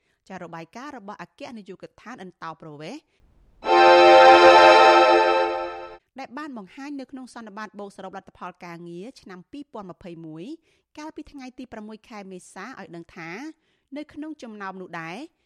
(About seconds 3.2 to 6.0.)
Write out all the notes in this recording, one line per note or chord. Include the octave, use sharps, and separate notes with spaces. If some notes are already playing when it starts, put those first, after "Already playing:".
F4 A4 C5 D#5 G5 E6